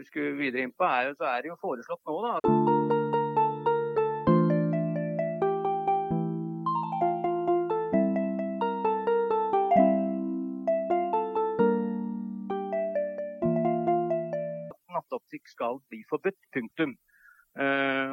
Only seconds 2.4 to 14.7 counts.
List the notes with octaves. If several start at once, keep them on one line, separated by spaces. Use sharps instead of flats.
D3 A3 D4 F4 A4 A5
A#4 A#5
A#4 A#5
A#4 A#5
A4 A5
A#4 A#5
A4 A5
E3 A3 D4 F4 C5 C6
D5
E5
D5
E5
G4 G5
G4 G5
G4 G5
E3 A3 E4
C6
A#5
A5
G5
F4 F5
F4 F5
F4 F5
A4 A5
G3 C4 E4 E5
E5
E5
A#4 A#5
A4 A5
A#4 A#5
A4 A5
G4 G5
F5
G3 C4 E4 E5
E5
F4 F5
A4 A5
A4 A5
G3 A#3 D4 A#4 A#5
G4 G5
E5
D5
D5
E3 A#3 F4 E5
E5
F4 F5
F4 F5
E5
D5